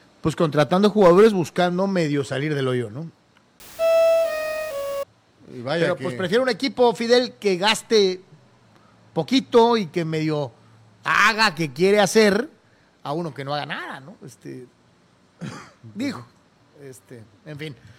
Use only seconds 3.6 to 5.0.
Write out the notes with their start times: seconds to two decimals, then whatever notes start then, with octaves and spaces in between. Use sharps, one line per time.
3.80 E5
4.26 D#5
4.72 C#5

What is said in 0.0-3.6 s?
pues contratando jugadores buscando medio salir del hoyo, ¿no?